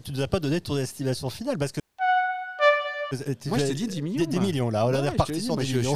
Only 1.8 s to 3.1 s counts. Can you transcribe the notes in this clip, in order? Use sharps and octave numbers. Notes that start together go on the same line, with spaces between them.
F#5
D5